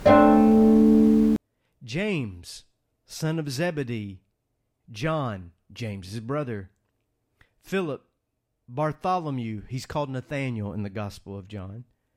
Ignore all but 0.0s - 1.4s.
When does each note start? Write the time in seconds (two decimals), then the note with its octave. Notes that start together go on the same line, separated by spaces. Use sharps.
0.06 A3 C4 D4